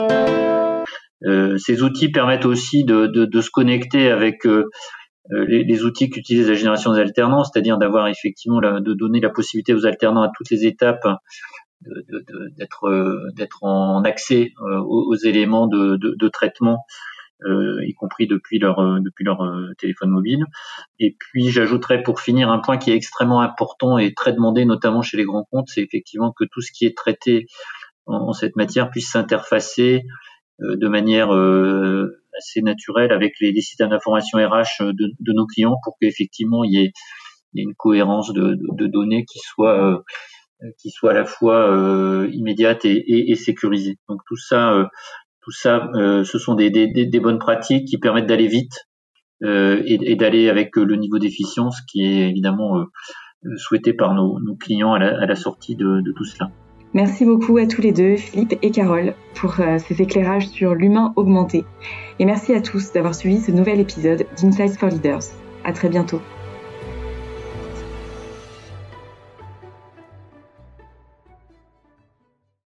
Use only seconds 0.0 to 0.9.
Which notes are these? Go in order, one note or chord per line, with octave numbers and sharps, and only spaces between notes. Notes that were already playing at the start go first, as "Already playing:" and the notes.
Already playing: A3
C4
E4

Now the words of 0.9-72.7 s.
ces outils permettent aussi de, de se connecter avec euh, les, les, outils qu'utilise la génération des alternants, c'est-à-dire d'avoir effectivement la, de donner la possibilité aux alternants à toutes les étapes d'être euh, d'être en accès euh, aux, éléments de, de, de traitement euh, y compris depuis leur depuis leur téléphone mobile. Et puis j'ajouterais pour finir un point qui est extrêmement important et très demandé notamment chez les grands comptes, c'est effectivement que tout ce qui est traité en, en cette matière puisse s'interfacer de manière assez naturel avec les, les systèmes d'information RH de, de, nos clients pour qu'effectivement il y ait, il y ait une cohérence de, de données qui soit euh, qui soit à la fois euh, immédiate et, et, et, sécurisée. Donc tout ça, euh, tout ça, euh, ce sont des, des, des, bonnes pratiques qui permettent d'aller vite euh, et, et d'aller avec le niveau d'efficience qui est évidemment souhaité par nos, nos clients à la, à la sortie de, de tout cela. Merci beaucoup à tous les deux, Philippe et Carole, pour euh, ces éclairages sur l'humain augmenté. Et merci à tous d'avoir suivi ce nouvel épisode d'Insights for Leaders. À très bientôt.